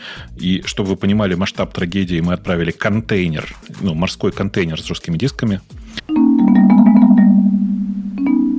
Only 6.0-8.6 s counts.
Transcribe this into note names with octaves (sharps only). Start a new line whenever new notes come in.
D#4
A#3 C#4
G3 A#3
B3
G3 A#3
G#3 B3
A#3
G#3 B3
B3
G3 A#3
G3 A#3
C#4
B3 D#4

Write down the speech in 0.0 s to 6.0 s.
И чтобы вы понимали масштаб трагедии, мы отправили контейнер, ну, морской контейнер с жесткими дисками.